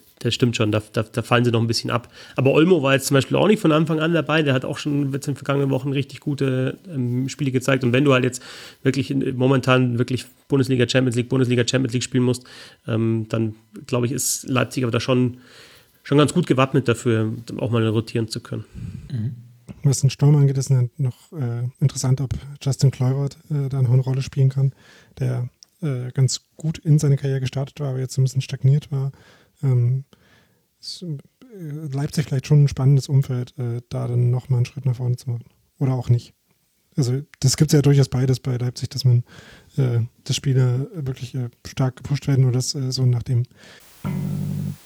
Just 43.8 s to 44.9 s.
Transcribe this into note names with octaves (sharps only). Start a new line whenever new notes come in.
G1 F#3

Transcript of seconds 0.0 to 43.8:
das stimmt schon, da, da, da, fallen sie noch ein bisschen ab. Aber Olmo war jetzt zum Beispiel auch nicht von Anfang an dabei, der hat auch schon in den vergangenen Wochen richtig gute ähm, Spiele gezeigt. Und wenn du halt jetzt wirklich momentan wirklich Bundesliga, Champions League, Bundesliga, Champions League spielen musst, ähm, dann glaube ich, ist Leipzig aber da schon, schon ganz gut gewappnet dafür, auch mal rotieren zu können. Mhm. Was den Sturm angeht, ist noch äh, interessant, ob Justin Kluivert äh, da noch eine Rolle spielen kann, der äh, ganz gut in seine Karriere gestartet war, aber jetzt ein bisschen stagniert war ähm, äh, Leipzig vielleicht schon ein spannendes Umfeld, äh, da dann nochmal einen Schritt nach vorne zu machen. Oder auch nicht. Also das gibt es ja durchaus beides bei Leipzig, dass man, äh, dass Spieler wirklich äh, stark gepusht werden oder das äh, so nach dem,